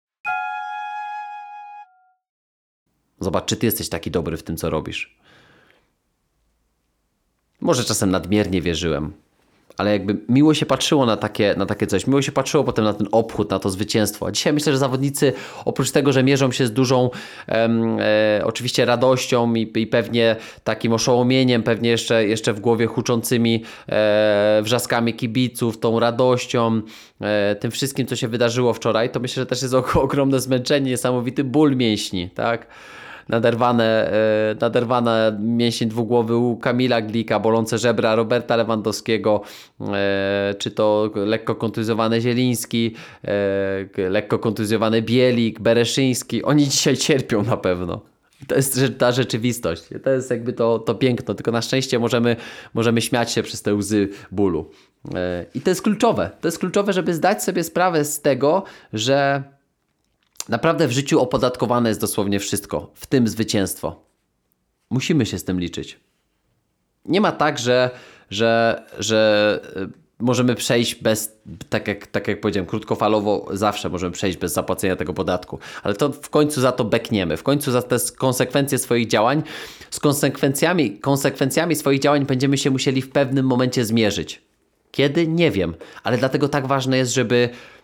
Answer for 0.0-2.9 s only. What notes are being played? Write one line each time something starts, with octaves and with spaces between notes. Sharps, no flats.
F#5 G#5 F6 D#7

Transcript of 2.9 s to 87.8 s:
Zobacz, czy ty jesteś taki dobry w tym, co robisz. Może czasem nadmiernie wierzyłem, ale jakby miło się patrzyło na takie, na takie coś, miło się patrzyło potem na ten obchód, na to zwycięstwo. A dzisiaj myślę, że zawodnicy oprócz tego, że mierzą się z dużą e, oczywiście radością i, i, pewnie takim oszołomieniem, pewnie jeszcze, jeszcze w głowie huczącymi e, wrzaskami kibiców, tą radością, e, tym wszystkim, co się wydarzyło wczoraj, to myślę, że też jest ogromne zmęczenie, niesamowity ból mięśni, tak? Naderwane, e, naderwana mięsień dwugłowy u Kamila Glika, bolące żebra Roberta Lewandowskiego, e, czy to lekko kontuzjowany Zieliński, e, lekko kontuzjowany Bielik, Bereszyński. Oni dzisiaj cierpią na pewno. To jest ta rzeczywistość. To jest jakby to, to piękno. Tylko na szczęście możemy, możemy śmiać się przez te łzy bólu. I to jest kluczowe. To jest kluczowe, żeby zdać sobie sprawę z tego, że Naprawdę w życiu opodatkowane jest dosłownie wszystko, w tym zwycięstwo. Musimy się z tym liczyć. Nie ma tak, że, że, że y, możemy przejść bez, tak jak, tak jak powiedziałem, krótkofalowo zawsze możemy przejść bez zapłacenia tego podatku, ale to w końcu za to bekniemy, w końcu za te konsekwencje swoich działań, z konsekwencjami, konsekwencjami swoich działań będziemy się musieli w pewnym momencie zmierzyć. Kiedy? Nie wiem, ale dlatego tak ważne jest, żeby